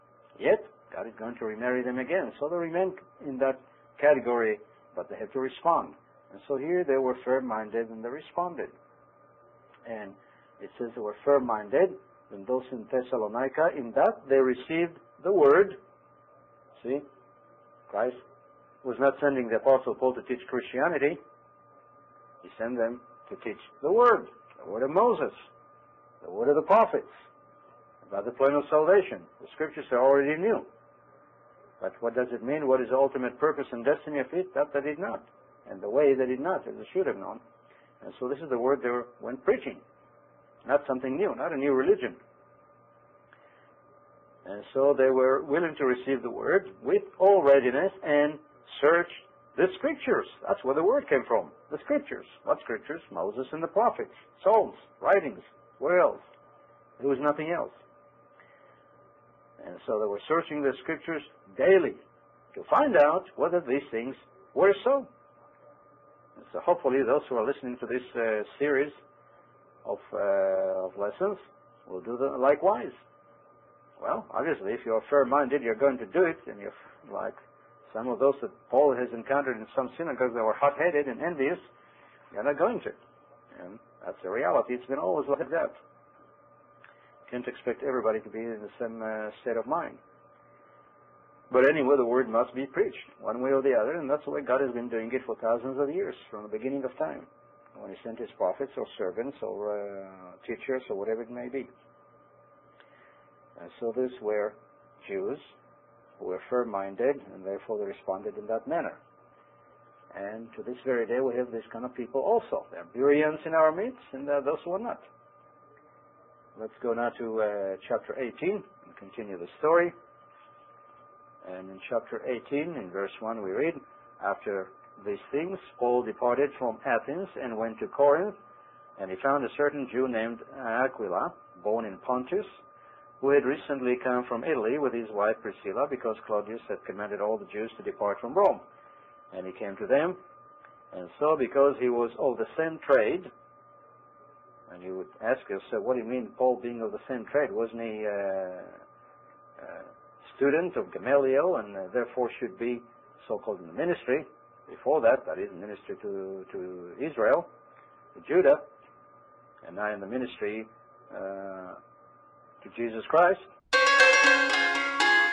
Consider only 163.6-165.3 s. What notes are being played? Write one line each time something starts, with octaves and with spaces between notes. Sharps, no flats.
C#4 C5
C#5
F#4 A4 C5
C#5
C#4 C5
F4 G#4
C#4
F4 G#4